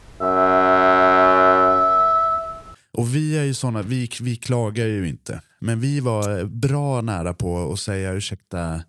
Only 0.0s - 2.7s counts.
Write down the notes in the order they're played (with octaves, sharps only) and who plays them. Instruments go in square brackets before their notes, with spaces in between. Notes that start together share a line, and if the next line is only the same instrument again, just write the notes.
[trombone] F#2 [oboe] E5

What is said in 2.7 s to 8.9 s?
Och vi är ju såna, vi, vi klagar ju inte. Men vi var bra nära på att säga ursäkta.